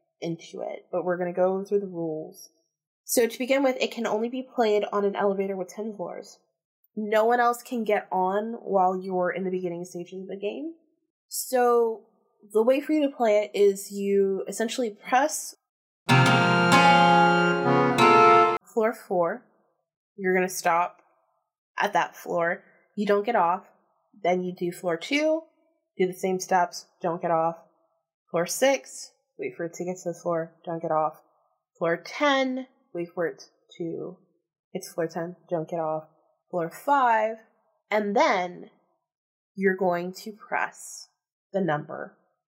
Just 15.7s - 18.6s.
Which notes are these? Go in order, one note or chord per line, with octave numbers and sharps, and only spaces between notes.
C3 D#3 F3 A#3 F6
G#3 A#3
C#4 F4 G#4
C#3 B3
G#3 A#3 F4 A4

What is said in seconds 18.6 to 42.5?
floor four you're going to stop at that floor. You don't get off. Then you do floor two, do the same steps, don't get off. Floor six, wait for it to get to the floor, don't get off. Floor 10, wait for it to, it's floor 10, don't get off. Floor five, and then you're going to press the number